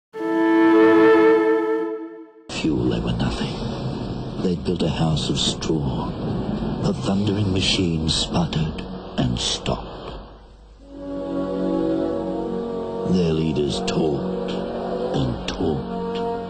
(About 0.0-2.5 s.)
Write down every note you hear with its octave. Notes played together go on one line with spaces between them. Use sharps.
E4 A4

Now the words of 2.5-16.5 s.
fuel, they were nothing. They'd built a house of straw. The thundering machine sputtered and stopped. Their leaders talked and talked